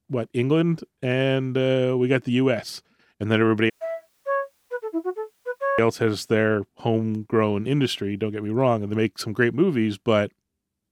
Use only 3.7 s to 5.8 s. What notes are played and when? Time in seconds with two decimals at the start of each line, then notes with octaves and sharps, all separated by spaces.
3.81 E5
4.25 C#5
4.70 B4
4.82 A4
4.92 E4
5.04 F#4
5.15 A4
5.45 B4
5.60 C#5